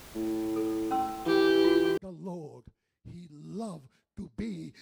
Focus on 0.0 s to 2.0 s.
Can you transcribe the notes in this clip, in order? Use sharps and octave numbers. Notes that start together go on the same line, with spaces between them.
A2
A4
C#4 C6 E6
E3 G4
F4 F#4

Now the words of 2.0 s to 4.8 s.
the Lord he loved to be